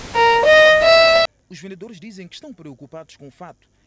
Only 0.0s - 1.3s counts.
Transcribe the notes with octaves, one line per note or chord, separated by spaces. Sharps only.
A#4
D#5
E5